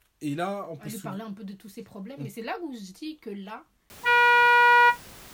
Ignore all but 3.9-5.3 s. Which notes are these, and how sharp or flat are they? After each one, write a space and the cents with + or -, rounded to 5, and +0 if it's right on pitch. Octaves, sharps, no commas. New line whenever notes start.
B4 -45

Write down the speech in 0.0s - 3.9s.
Et là, on à peut lui se- parler un peu de tous ses problèmes. Mm. Et c'est là où je dis que là,